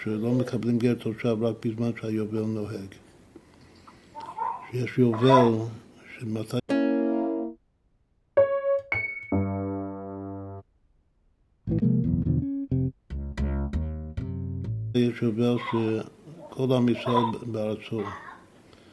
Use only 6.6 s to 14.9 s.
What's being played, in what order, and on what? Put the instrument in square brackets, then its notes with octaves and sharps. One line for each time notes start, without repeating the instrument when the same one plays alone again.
[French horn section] A#3 E4 [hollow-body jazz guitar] C#4
[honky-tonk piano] C#5
C#7
G2
[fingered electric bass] A#1 A2 E3
C3 F3 G#3 A#3
F#1 B1 E2
E2 B2 D3 F3
C#4
F1 C3
[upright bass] C#2
C#2
D#2
F#2 C3
A1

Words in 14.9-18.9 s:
יש יובל שכל עם ישראל בארצו.